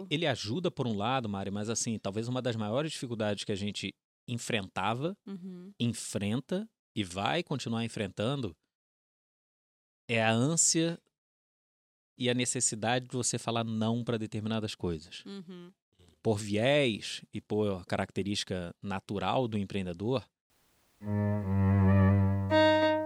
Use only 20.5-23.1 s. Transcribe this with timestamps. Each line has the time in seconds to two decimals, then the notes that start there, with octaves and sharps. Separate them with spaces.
21.04 G#2
21.48 G2
22.50 D#4